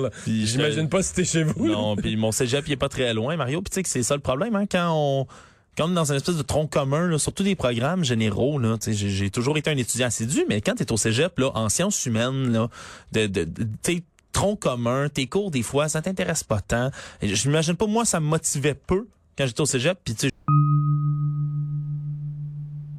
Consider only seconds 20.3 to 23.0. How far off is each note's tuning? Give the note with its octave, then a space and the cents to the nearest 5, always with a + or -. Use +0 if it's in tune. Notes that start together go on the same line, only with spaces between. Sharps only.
D3 +0 D#6 +10